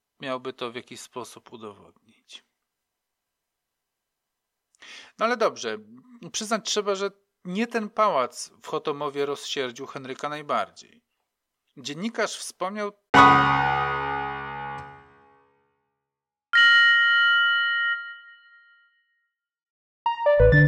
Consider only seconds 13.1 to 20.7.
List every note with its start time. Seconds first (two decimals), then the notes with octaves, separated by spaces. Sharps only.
13.14 C#2 F#5 B5 C#6 D#6
16.53 F6 A#6 F#7
20.06 A#5
20.26 D5
20.40 A1 B4
20.52 D3 D4 A6